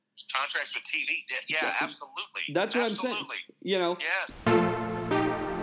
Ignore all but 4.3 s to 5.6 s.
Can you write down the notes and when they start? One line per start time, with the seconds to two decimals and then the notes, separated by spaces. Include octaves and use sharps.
4.46 A#2 F3 A3 F4 A4
5.11 D#4 G4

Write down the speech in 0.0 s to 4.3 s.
Contracts with TV, yeah, Yeah. absolutely. That's what absolutely. I'm saying. You know, Yes.